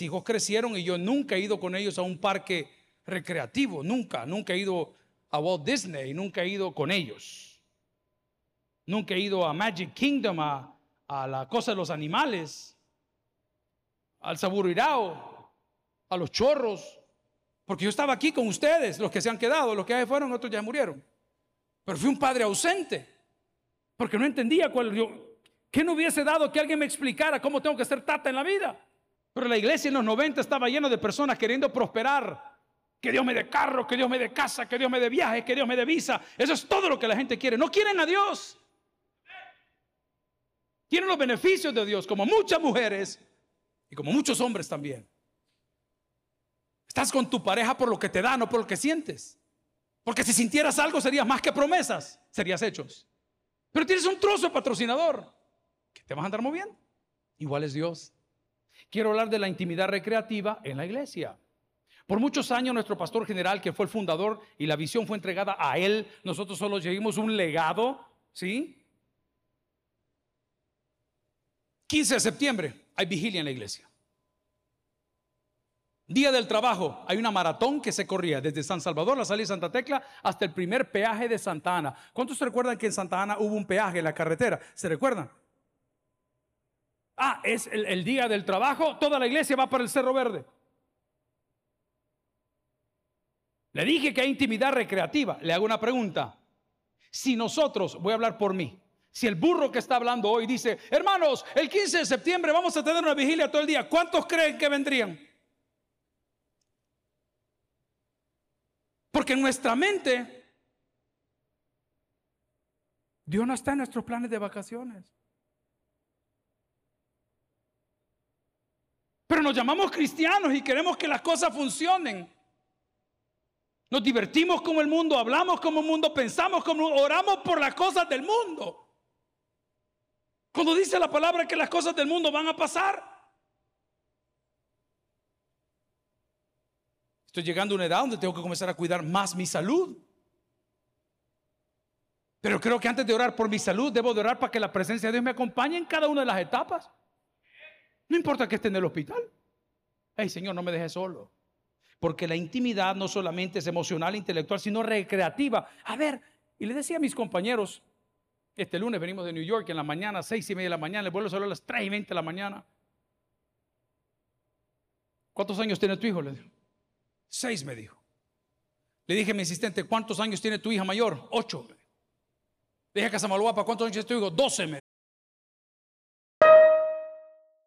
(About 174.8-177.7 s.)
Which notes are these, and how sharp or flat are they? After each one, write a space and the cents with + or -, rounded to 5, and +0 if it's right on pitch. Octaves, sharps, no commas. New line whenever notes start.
D#5 +20